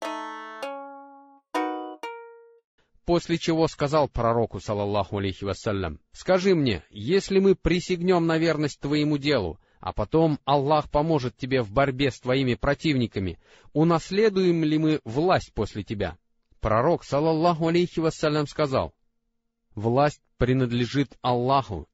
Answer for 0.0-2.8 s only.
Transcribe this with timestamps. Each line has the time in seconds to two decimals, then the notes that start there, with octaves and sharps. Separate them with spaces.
0.02 A3 D#4
0.62 C#4
1.54 D#4 F#4 A#4 B4
2.03 A#4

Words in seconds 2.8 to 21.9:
После чего сказал пророку, салаллаху алейхи вассалям, «Скажи мне, если мы присягнем на верность твоему делу, а потом Аллах поможет тебе в борьбе с твоими противниками, унаследуем ли мы власть после тебя?» Пророк, салаллаху алейхи вассалям, сказал, Власть принадлежит Аллаху,